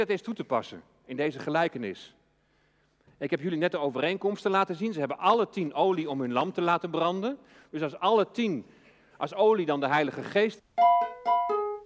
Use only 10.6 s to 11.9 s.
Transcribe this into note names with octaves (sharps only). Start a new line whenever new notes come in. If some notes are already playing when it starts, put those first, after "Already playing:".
F5 B5
B4
F5 B5
G#4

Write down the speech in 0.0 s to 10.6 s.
dat eens toe te passen in deze gelijkenis. Ik heb jullie net de overeenkomsten laten zien. Ze hebben alle tien olie om hun lamp te laten branden. Dus als alle tien, als olie dan de Heilige Geest